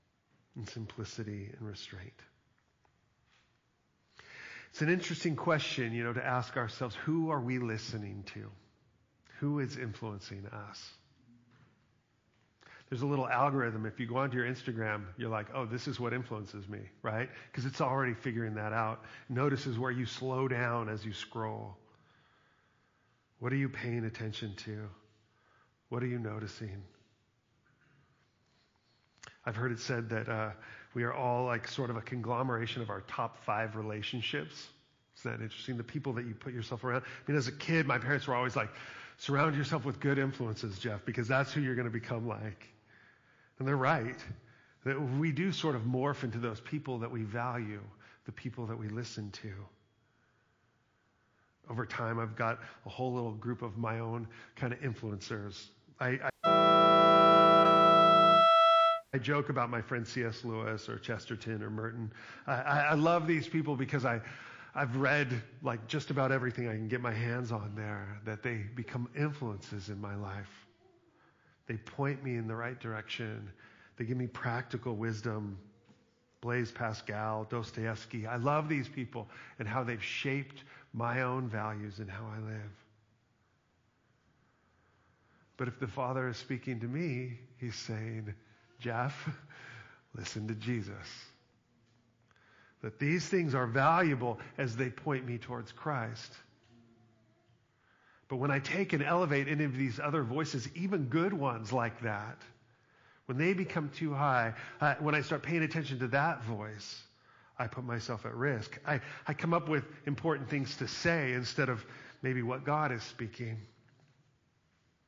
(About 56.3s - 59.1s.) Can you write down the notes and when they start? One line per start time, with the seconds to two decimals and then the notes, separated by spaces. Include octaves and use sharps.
56.43 A2 E3 G3 E5
57.64 E5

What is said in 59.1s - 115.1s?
I, joke about my friend C.S. Lewis or Chesterton or Merton. I, I, love these people because I, I've read like just about everything I can get my hands on there, that they become influences in my life. They point me in the right direction. They give me practical wisdom. Blaise Pascal, Dostoevsky. I love these people and how they've shaped my own values and how I live. But if the Father is speaking to me, He's saying, Jeff, listen to Jesus. That these things are valuable as they point me towards Christ. But when I take and elevate any of these other voices, even good ones like that, when they become too high, uh, when I start paying attention to that voice, I put myself at risk. I, I come up with important things to say instead of maybe what God is speaking.